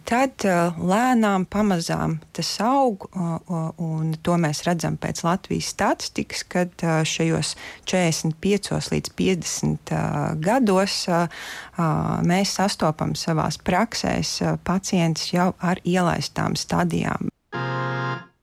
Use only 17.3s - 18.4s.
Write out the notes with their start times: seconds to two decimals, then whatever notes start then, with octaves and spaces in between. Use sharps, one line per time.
17.53 C3 F3 A#3 F4 G#4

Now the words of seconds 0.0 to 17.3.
tad lēnām, pamazām tas aug. Un to mēs redzam pēc Latvijas statistikas, kad šajos 45 līdz 50 gados mēs sastopam savās praksēs pacientus jau ar ielaistām stadijām,